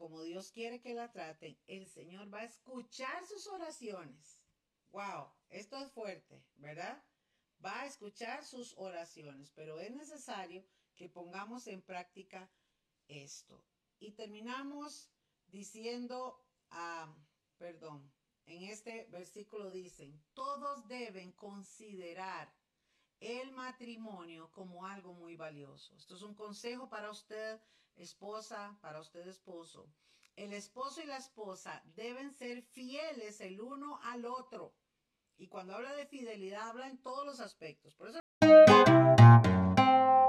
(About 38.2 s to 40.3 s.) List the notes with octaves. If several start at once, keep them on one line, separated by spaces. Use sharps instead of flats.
D#4
B3 G#4 C5
C3 E4
A#2
F#2
C4